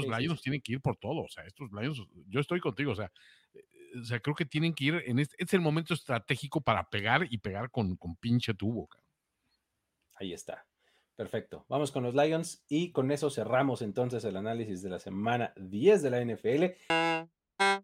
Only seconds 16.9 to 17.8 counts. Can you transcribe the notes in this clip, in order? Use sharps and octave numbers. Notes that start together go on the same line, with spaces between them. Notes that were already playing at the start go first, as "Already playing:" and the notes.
Already playing: E3
G3